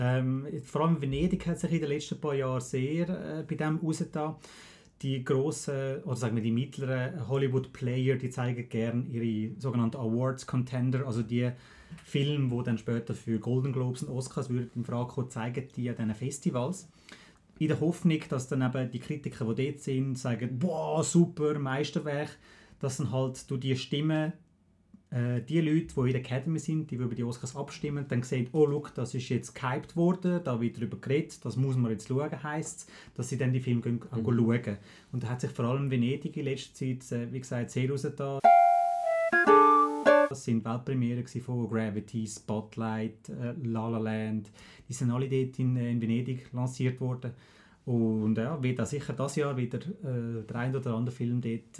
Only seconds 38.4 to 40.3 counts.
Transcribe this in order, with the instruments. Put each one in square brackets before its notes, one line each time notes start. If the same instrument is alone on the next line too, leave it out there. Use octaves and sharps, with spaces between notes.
[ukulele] F5 G5
[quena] E5
[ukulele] F4 [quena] G#6
[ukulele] D4 G#4 A4 [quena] D6
[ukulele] D4 C#5 D5 [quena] A5